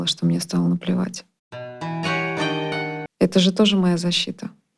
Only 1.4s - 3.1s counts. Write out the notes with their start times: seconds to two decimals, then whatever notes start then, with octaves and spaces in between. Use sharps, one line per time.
1.52 B2
1.81 E3
2.03 G4 C#5 F#5 G#5 A#5
2.37 D#3 D4 D#5 G5
2.72 F#5